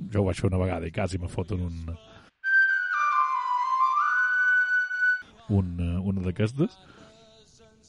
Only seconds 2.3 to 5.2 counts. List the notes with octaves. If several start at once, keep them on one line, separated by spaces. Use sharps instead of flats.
G6
G6
F#6
F#6
D6
C6
B5
C6
D6
F#6
F#6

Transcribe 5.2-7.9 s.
un, eh, una d'aquestes.